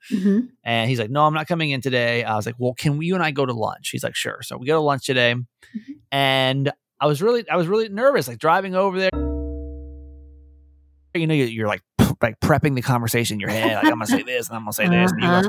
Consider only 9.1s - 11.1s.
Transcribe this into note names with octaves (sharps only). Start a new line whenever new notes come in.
C#2 C3 D4 A#4 E5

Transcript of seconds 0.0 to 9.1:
Mm-hmm. And he's like, No, I'm not coming in today. I was like, Well, can we, you and I go to lunch? He's like, Sure. So we go to lunch today. Mm-hmm. And I was really, I was really nervous, like driving over there.